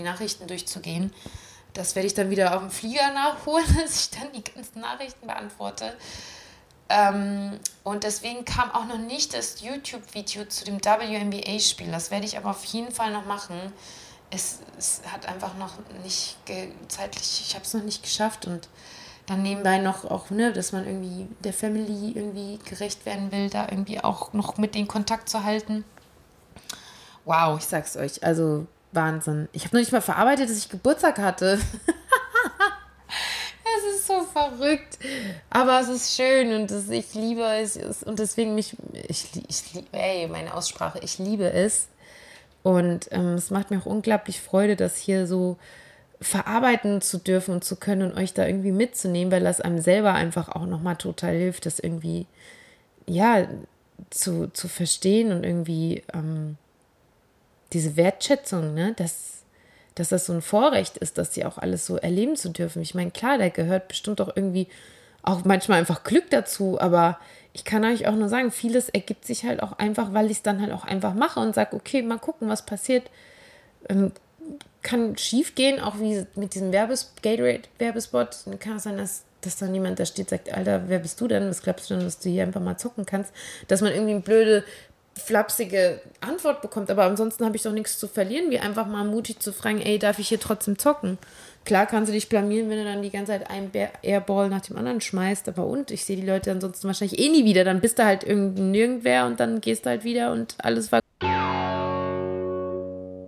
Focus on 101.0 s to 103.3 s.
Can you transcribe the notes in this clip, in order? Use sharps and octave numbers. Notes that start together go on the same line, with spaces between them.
F#2 F#4 A5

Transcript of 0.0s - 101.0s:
Nachrichten durchzugehen. Das werde ich dann wieder auf dem Flieger nachholen, dass ich dann die ganzen Nachrichten beantworte. Ähm, und deswegen kam auch noch nicht das YouTube-Video zu dem WNBA-Spiel. Das werde ich aber auf jeden Fall noch machen. es, es hat einfach noch nicht zeitlich, ich habe es noch nicht geschafft und dann nebenbei noch auch, ne, dass man irgendwie der Family irgendwie gerecht werden will, da irgendwie auch noch mit den Kontakt zu halten. Wow, ich sag's euch, also Wahnsinn. Ich habe noch nicht mal verarbeitet, dass ich Geburtstag hatte. es ist so verrückt. Aber es ist schön und das, ich liebe es. Und deswegen mich, ich, ich liebe, ey, meine Aussprache, ich liebe es. Und ähm, es macht mir auch unglaublich Freude, das hier so verarbeiten zu dürfen und zu können und euch da irgendwie mitzunehmen, weil das einem selber einfach auch nochmal total hilft, das irgendwie, ja, zu, zu verstehen und irgendwie ähm, diese Wertschätzung, ne, dass, dass das so ein Vorrecht ist, dass sie auch alles so erleben zu dürfen. Ich meine, klar, da gehört bestimmt auch irgendwie auch manchmal einfach Glück dazu, aber ich kann euch auch nur sagen, vieles ergibt sich halt auch einfach, weil ich es dann halt auch einfach mache und sage, okay, mal gucken, was passiert. Ähm, kann schief gehen, auch wie mit diesem Werbes Gatorade-Werbespot. Kann es sein, dass, dass dann jemand da steht, sagt, Alter, wer bist du denn? Was glaubst du denn, dass du hier einfach mal zocken kannst? Dass man irgendwie eine blöde, flapsige Antwort bekommt. Aber ansonsten habe ich doch nichts zu verlieren, wie einfach mal mutig zu fragen, ey, darf ich hier trotzdem zocken? Klar kannst du dich blamieren, wenn du dann die ganze Zeit einen Airball nach dem anderen schmeißt, aber und ich sehe die Leute ansonsten wahrscheinlich eh nie wieder. Dann bist du halt irgendein Nirgendwer und dann gehst du halt wieder und alles war